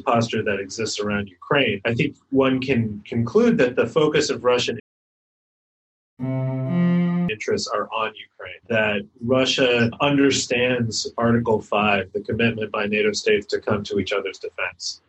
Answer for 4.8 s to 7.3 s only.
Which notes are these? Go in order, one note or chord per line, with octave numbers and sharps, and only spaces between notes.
C3
F3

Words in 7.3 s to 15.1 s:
interests are on Ukraine, that Russia understands Article 5, the commitment by NATO states to come to each other's defense.